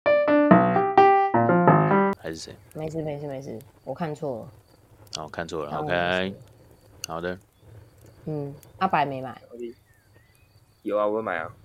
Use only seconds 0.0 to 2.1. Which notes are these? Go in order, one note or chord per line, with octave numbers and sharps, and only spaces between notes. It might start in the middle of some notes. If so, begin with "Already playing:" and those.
D5
D4
B1
G4
G4
A#2
F3
G#1
G3